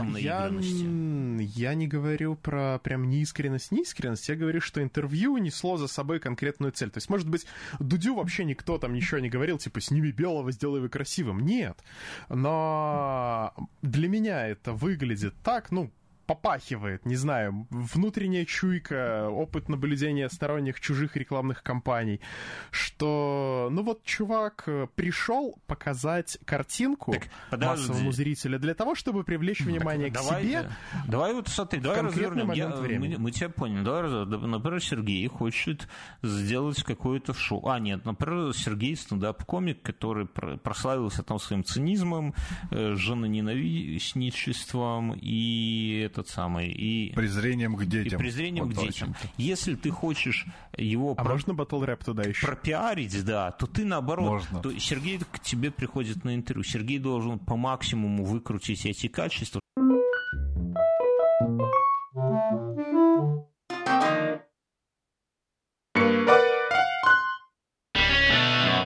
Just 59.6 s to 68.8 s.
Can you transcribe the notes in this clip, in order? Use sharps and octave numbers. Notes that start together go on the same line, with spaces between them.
C4
B4
F#6
C#2
F2
E5
B4
E5
A#2
C5
C#6
C3
A3
A#2
D4
E4
D3
F4
A3 A#3 C4 G5
D3 D#3 F3 A#3
G2 A#3 C#7
A#4 B4 D5 F#5 D6
F5 F#5
C6 F#6
D1 G3
C#4
B2 A3 D4
F#2